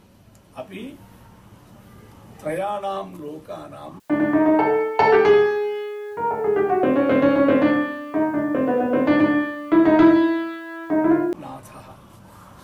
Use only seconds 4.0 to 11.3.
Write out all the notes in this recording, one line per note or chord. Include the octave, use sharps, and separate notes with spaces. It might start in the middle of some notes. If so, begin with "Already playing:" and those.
D4
D4
D#4
D#4
A4
A4
G4
G#4
A#4
A4
G#4
G4
F#4
C4
C#4
C4
C#4
C#4
C4
D4
D#4
D4
C4
B3
B3
C4
D4
D4
E4
D#4
E4
D#4
E4
F4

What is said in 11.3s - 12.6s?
नाथः।